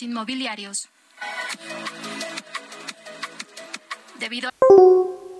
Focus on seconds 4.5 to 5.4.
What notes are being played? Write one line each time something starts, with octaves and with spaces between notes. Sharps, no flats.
C5
G4
F#4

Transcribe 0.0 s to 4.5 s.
inmobiliarios. Debido